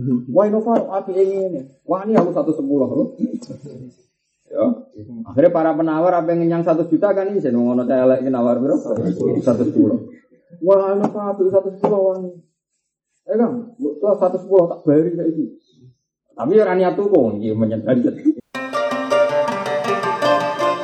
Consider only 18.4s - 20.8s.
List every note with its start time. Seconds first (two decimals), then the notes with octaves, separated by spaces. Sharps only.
18.55 C4
18.73 A#4 D5 F5
18.91 C4
19.10 A#4 D5 F5
19.29 D3
19.48 A#3
19.52 G3
19.66 D3
19.84 G3 A#3
20.03 F3
20.22 D4 F4 C5
20.40 F3
20.59 D4 F4 C5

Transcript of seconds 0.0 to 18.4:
Wah, Innova api ini. Wah, ini aku satu sepuluh. Ya. Akhirnya para penawar apa yang ngenyang satu juta kan ini sih ngono saya lagi nawar bro satu sepuluh. Wah ini apa satu sepuluh wangi. Eh kan, tuh satu sepuluh tak bayar kayak itu. Tapi orang niat tuh kok ini menyentuh.